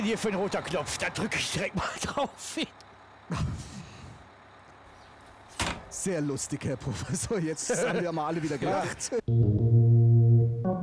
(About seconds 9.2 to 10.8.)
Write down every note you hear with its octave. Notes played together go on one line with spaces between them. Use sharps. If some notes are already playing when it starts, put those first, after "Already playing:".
A#2
G#2
A#2
F#3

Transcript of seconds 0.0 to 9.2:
hier für ein roter Knopf? Da drücke ich direkt mal drauf. Sehr lustig, Herr Professor. Jetzt haben wir mal alle wieder gelacht.